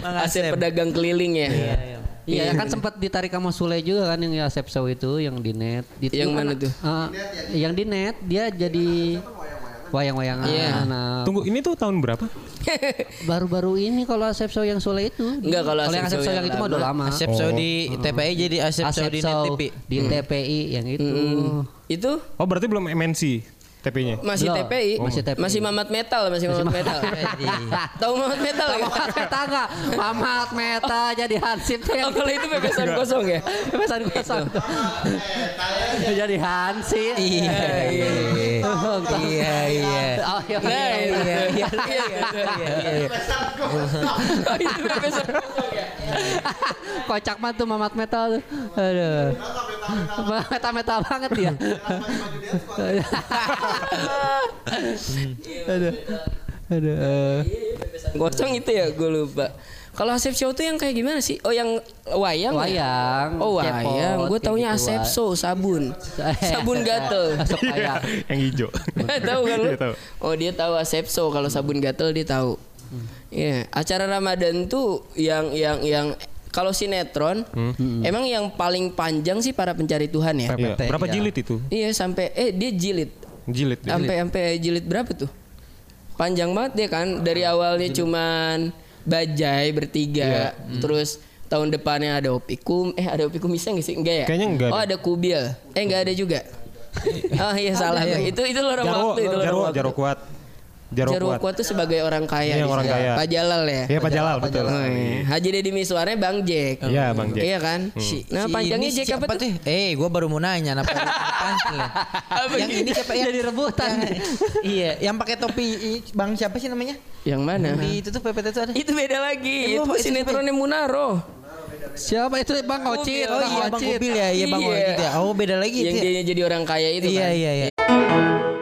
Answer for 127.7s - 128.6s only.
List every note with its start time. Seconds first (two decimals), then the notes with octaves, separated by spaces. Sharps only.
127.78 A4 E5
127.88 B3
127.93 D#5
127.99 G#3
128.09 E3 B4
128.20 A4
128.29 G#4
128.39 B4